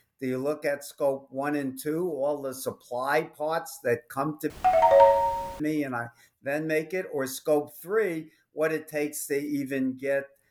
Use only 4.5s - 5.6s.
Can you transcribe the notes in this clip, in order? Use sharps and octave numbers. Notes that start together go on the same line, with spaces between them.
F#5
E5
A#5
C#5
A#5